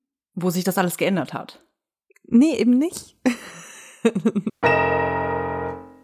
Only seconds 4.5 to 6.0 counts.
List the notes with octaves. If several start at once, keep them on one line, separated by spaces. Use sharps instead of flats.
F1 A#4 D#5 A#6 E7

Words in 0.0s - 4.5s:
wo sich das alles geändert hat. Nee, eben nicht.